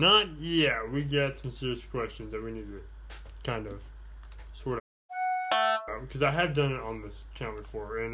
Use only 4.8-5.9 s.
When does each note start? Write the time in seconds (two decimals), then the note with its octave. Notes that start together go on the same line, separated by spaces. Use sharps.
5.10 F#5
5.51 A3